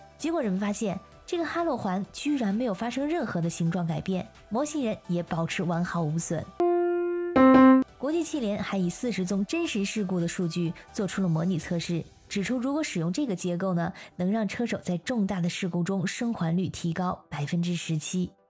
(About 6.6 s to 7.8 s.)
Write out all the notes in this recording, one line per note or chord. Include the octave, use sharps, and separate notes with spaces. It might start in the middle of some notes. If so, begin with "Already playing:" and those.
Already playing: F4
C4
C4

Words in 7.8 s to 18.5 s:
国际汽联还以四十宗真实事故的数据做出了模拟测试，指出如果使用这个结构呢，能让车手在重大的事故中生还率提高百分之十七。